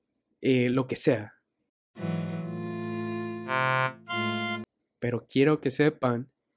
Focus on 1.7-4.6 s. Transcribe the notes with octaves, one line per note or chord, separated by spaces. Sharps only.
G#2 E3 F#3
A2 F4
C3
A2 G#3 F4 F5 C6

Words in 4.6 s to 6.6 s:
pero quiero que sepan